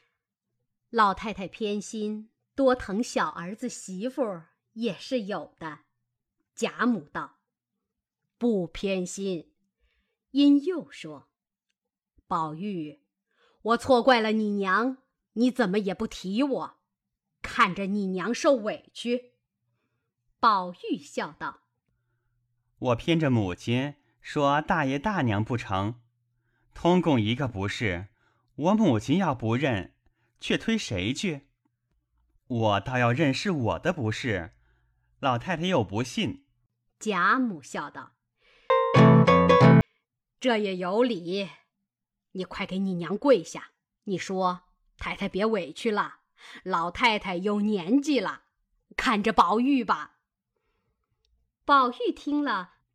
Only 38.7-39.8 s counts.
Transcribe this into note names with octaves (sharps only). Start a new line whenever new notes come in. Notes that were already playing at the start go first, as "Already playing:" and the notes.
Already playing: A#4 C5
C3 E3 A3 B4 C#5
F2 B4 C#5
B4 C#5
C3 E3 A3